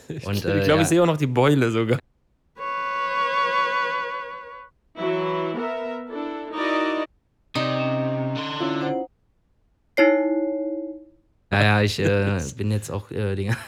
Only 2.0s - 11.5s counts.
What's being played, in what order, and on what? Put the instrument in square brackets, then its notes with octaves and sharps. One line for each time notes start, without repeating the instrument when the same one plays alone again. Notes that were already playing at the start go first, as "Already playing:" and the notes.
[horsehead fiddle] B4 C#5
[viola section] E3 F#3 E4
B3 A#4 E5
D4 E4 A4
D#4 E4 F#4 A#4 D5 D#5
[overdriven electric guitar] C3 [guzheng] D#4 [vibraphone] D5
[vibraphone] C#4
[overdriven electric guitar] D3 C6
[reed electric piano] C#4 E4 F4 [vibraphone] E6
[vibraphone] C5 F#5
[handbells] D#4 E4 C#5 C7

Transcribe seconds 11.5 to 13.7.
Ja, ja, ich äh, bin jetzt auch äh, die,